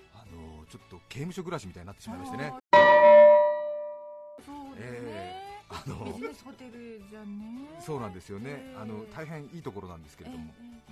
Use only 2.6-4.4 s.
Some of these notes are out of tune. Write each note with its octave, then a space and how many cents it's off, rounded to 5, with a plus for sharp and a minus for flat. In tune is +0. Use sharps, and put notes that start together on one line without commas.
D5 +20 B5 -40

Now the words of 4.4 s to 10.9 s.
そうですね、えあのビジネスホテルじゃね。そうなんですよね、ええ。あの大変いいところなんですけれども、ええ。